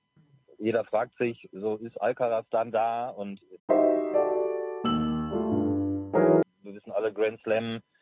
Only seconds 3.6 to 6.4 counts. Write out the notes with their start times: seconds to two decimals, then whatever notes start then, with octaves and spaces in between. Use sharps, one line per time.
3.69 D#4 F#4 G4 C5 D#5 E5
4.14 F#4 G4 A4 D5
4.84 D#2 E6 F#7
5.31 G3 A3 F4
5.51 G2
6.13 E3 F#3 D#4 G#4 A#4 C#5